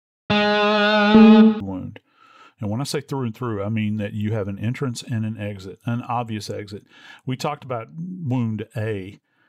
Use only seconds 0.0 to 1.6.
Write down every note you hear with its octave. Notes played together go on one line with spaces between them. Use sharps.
G#3
A3